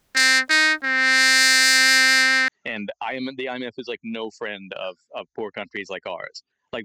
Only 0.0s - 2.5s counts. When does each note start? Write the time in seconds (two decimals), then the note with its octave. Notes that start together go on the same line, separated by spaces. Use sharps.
0.15 C4
0.49 D#4
0.84 C4